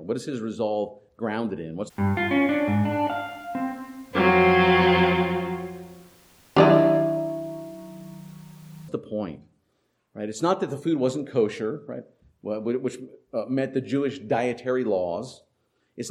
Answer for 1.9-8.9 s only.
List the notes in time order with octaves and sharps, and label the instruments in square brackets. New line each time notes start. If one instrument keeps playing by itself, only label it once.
[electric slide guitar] G2
F4
C#4
D4
G#2
D4
F5
C4
[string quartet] F2 F#3 C4 F4
[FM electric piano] D#3 F#3 [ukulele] D4 E4 [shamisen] G4 D5 D#5